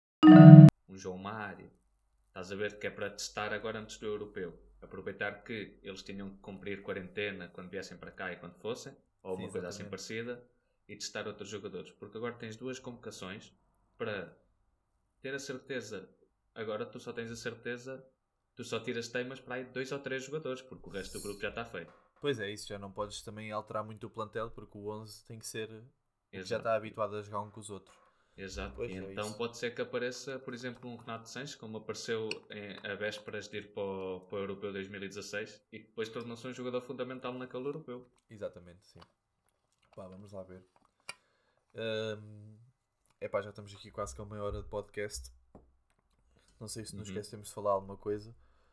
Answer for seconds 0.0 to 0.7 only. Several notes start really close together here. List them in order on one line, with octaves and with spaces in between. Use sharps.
D#4 F#3 E3 D3